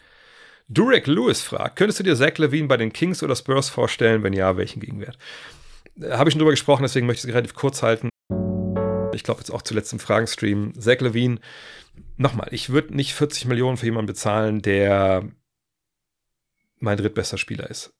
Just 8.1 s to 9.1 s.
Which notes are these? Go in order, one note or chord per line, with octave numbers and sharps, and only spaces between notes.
A1 G2 F#3 A3
A4 C#5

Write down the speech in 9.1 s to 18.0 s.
Ich glaube jetzt auch zuletzt im Fragenstream. Zach Levine, nochmal, ich würde nicht 40 Millionen für jemanden bezahlen, der mein drittbester Spieler ist.